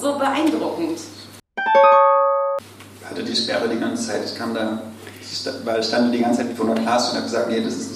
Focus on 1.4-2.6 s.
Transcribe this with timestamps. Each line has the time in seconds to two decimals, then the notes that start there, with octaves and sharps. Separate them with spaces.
1.57 G5
1.66 A5
1.75 C#5
1.83 D#6
1.92 C#6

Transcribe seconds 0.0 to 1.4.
so beeindruckend.